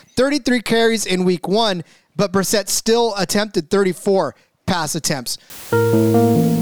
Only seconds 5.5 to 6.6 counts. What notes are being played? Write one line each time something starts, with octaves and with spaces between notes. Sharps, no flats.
A2 A#4
A2
A#3
A1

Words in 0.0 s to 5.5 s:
33 carries in week one, but Brissett still attempted 34 pass attempts.